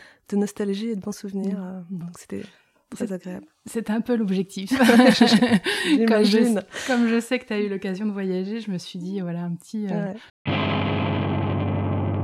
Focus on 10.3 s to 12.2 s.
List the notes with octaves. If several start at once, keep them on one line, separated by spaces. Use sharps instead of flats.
G2 D3 E3 G#3 C4 E4